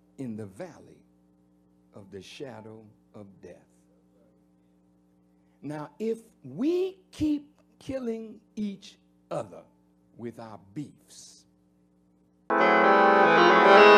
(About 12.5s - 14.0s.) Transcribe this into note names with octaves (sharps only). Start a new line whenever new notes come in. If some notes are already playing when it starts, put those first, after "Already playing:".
Already playing: A3 C4 E4 G#4 B4
F#3
G3
E3
F3
F#3
G3
G#3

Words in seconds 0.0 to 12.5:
in the valley of the shadow of death. Now, if we keep killing each other with our beefs,